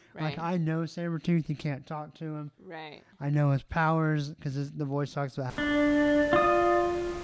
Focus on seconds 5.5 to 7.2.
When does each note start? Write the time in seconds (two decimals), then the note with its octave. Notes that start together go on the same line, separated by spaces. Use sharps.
5.58 D4
5.71 D5
6.33 F4 D#6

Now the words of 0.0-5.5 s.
Right. Like, I know Sabretooth, you can't talk to him. Right. I know his powers because the voice talks about